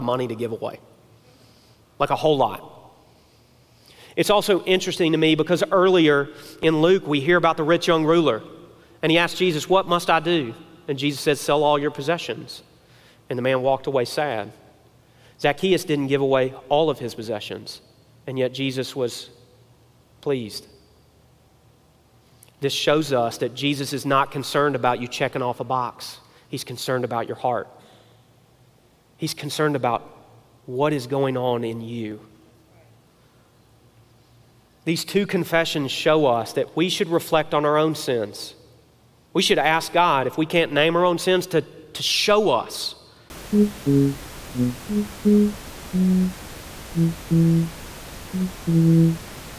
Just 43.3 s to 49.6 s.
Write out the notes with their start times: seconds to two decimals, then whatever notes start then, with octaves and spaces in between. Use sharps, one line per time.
43.53 G#3
43.87 C#3
44.56 B2
44.90 G#3
45.25 G#3
45.93 F#3
46.96 E3
47.31 E3
48.33 F#3
48.68 E3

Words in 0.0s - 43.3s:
money to give away. Like a whole lot. It's also interesting to me because earlier in Luke, we hear about the rich young ruler. And he asked Jesus, What must I do? And Jesus said, Sell all your possessions. And the man walked away sad. Zacchaeus didn't give away all of his possessions, and yet Jesus was pleased. This shows us that Jesus is not concerned about you checking off a box, He's concerned about your heart. He's concerned about what is going on in you. These two confessions show us that we should reflect on our own sins. We should ask God, if we can't name our own sins, to, to show us